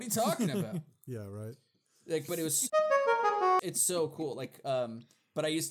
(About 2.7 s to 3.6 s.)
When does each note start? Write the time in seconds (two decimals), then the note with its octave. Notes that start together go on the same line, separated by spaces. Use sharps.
2.73 D#5
2.91 C#5
3.07 A#4
3.24 G#4
3.41 F#4